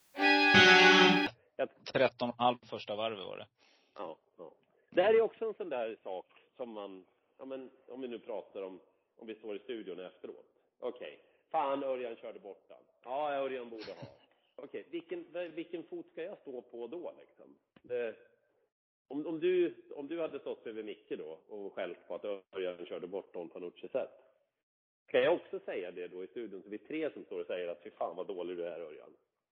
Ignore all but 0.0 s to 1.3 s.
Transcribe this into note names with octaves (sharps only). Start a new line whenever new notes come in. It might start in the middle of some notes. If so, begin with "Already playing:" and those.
D4 G4 G#5
F#3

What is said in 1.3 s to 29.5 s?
Jag 13,5 första varvet var det. Ja, ja. Det här är också en sån där sak som man, ja men om vi nu pratar om, om vi står i studion efteråt. Okej, fan Örjan körde bort den. Ja, Örjan borde ha. Okej, vilken, vilken fot ska jag stå på då liksom? Det, om, om, du, om du hade stått bredvid Micke då och skällt på att Örjan körde bort Don Fanucci sett. Kan jag också säga det då i studion så vi är tre som står och säger att fy fan vad dålig du är Örjan?